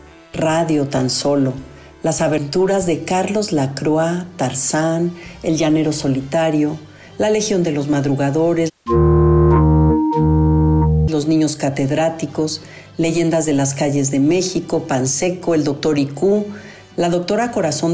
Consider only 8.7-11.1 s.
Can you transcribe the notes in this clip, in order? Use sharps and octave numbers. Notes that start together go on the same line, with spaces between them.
D#2 D#3 F4
D#4
D#2 D#3 D#4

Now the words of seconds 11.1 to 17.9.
Los Niños Catedráticos, Leyendas de las Calles de México, Panseco, El Doctor Icú, la doctora Corazón